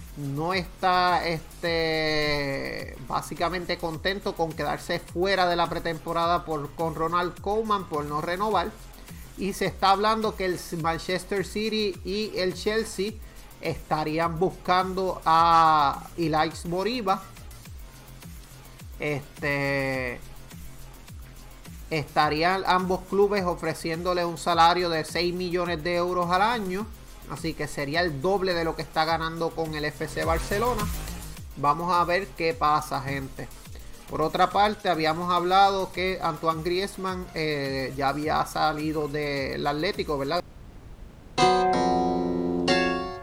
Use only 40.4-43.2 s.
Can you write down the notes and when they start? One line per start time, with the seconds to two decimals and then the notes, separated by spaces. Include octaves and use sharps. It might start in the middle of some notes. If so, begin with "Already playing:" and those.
41.38 F#3 B3 C5 F#5
41.73 F2 B2
42.68 F#4 C#5 F5 A5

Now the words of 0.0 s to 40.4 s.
no está este, básicamente contento con quedarse fuera de la pretemporada por, con Ronald Koeman por no renovar. Y se está hablando que el Manchester City y el Chelsea estarían buscando a Ilaix Moriba. Este estarían ambos clubes ofreciéndole un salario de 6 millones de euros al año. Así que sería el doble de lo que está ganando con el FC Barcelona. Vamos a ver qué pasa, gente. Por otra parte, habíamos hablado que Antoine Griezmann eh, ya había salido del Atlético, ¿verdad?